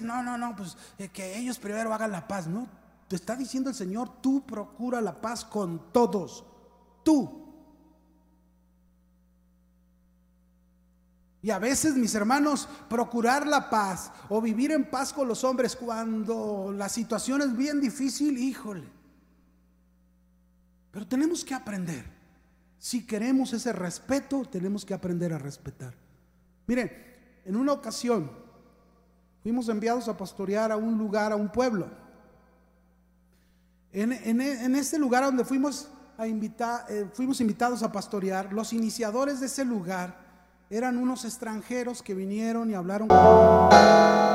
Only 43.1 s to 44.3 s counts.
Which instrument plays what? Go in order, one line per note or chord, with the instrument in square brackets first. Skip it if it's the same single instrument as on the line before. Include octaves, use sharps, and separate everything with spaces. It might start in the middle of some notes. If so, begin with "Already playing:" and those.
Already playing: [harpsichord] F2 D3 F#3 [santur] B3
[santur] A3
[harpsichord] E3 G#3 C4 F4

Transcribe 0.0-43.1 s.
no, no, no, pues eh, que ellos primero hagan la paz. No, te está diciendo el Señor, tú procura la paz con todos. Tú. Y a veces, mis hermanos, procurar la paz o vivir en paz con los hombres cuando la situación es bien difícil, híjole. Pero tenemos que aprender. Si queremos ese respeto, tenemos que aprender a respetar. Miren, en una ocasión fuimos enviados a pastorear a un lugar, a un pueblo. En, en, este lugar donde fuimos, a invitar, eh, fuimos invitados a pastorear, los iniciadores de ese lugar eran unos extranjeros que vinieron y hablaron